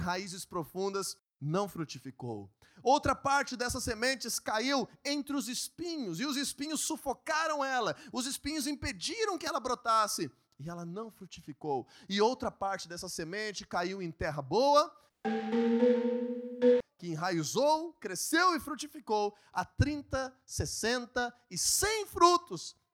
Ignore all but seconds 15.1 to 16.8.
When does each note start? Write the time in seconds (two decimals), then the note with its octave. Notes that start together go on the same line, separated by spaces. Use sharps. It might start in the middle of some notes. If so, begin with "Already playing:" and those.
15.25 A3 A4
15.52 A#3 A#4
15.80 B3 B4
16.62 B3 B4